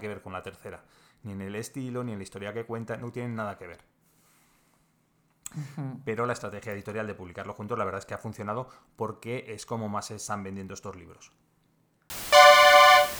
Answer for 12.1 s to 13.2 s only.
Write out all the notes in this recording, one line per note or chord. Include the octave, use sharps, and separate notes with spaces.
D5 F#5 C6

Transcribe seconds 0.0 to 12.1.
que ver con la tercera. Ni en el estilo, ni en la historia que cuenta, no tienen nada que ver. Pero la estrategia editorial de publicarlo juntos, la verdad es que ha funcionado porque es como más se están vendiendo estos libros.